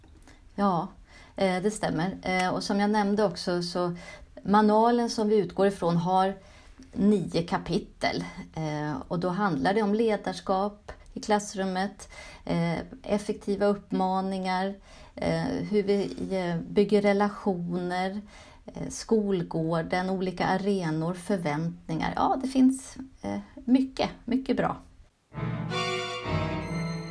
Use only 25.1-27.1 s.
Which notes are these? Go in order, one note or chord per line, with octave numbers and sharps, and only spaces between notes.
A#1 D3 E3 G#3 A3
F#4 B4 F5 C#6 D6 F6
A1 F#2 D#3 E3 D#4 E4
D3 E3 C7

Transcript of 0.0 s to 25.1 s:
Ja, eh, det stämmer. Eh, och som jag nämnde också så manualen som vi utgår ifrån har nio kapitel eh, och då handlar det om ledarskap i klassrummet, effektiva uppmaningar, hur vi eh, bygger relationer, eh, skolgården, olika arenor, förväntningar. Ja, det finns mycket, mycket bra.